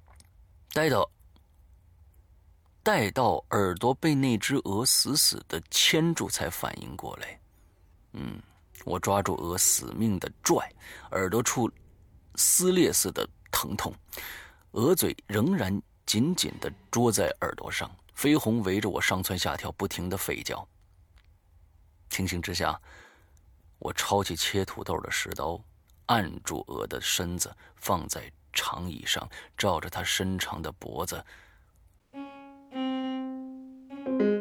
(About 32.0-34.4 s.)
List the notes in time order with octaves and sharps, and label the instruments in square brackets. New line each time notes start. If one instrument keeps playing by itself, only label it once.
[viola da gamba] C#4
C4
C#4
[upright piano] C4
G#3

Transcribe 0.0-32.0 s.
待到。待到耳朵被那只鹅死死的牵住，才反应过来。嗯，我抓住鹅，死命的拽，耳朵处撕裂似的疼痛，鹅嘴仍然紧紧的捉在耳朵上。飞鸿围着我上蹿下跳，不停的吠叫。情形之下，我抄起切土豆的石刀，按住鹅的身子，放在长椅上，照着它伸长的脖子。